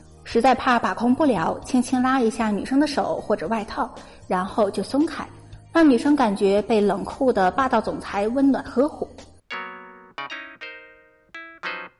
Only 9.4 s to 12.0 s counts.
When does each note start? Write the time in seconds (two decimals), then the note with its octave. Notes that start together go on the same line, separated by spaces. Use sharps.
9.51 F#3 A#3 B3 A#4 C#5
10.18 C#3 D#4 D5
10.30 C#4 D#4 E4 D#5 A#5
10.61 D#4 A#4 C5
11.35 E4
11.63 F3 F#3 C#4 D#4 B4 C5